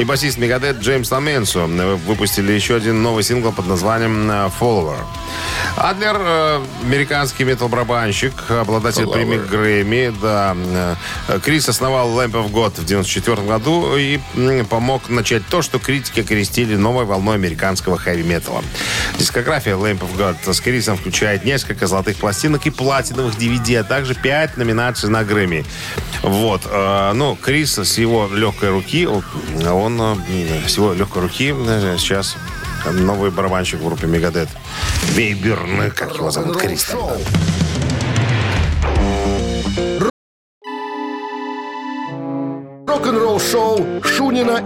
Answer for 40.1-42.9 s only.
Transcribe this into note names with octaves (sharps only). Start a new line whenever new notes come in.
C4 D4 G#4 A5 B5
C#3 E3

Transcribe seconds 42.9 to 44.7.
Рок-н-ролл шоу Шунина